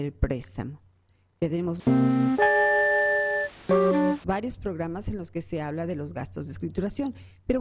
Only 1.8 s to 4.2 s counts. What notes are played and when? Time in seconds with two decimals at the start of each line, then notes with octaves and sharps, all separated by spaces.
1.87 C3 A#3 C4
2.38 G#4 D5 G#5
3.69 F#3 G4 C#5
3.93 D4